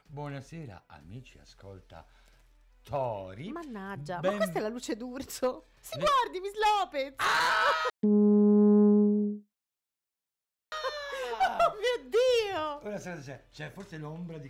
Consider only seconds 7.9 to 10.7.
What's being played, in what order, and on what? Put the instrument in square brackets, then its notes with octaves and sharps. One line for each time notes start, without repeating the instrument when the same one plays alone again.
[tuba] G#3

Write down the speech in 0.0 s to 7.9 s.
buonasera, amici ascoltatori. Mannaggia, Ben- ma questa è la luce d'urso. Si Ne- guardi, Miss Lopez! Ah!